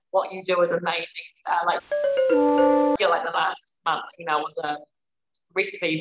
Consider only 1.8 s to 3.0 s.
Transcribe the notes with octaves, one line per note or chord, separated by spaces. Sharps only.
D5
C#5
C5
D4 E4 B4
C5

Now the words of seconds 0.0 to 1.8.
what you do is amazing. Uh, like,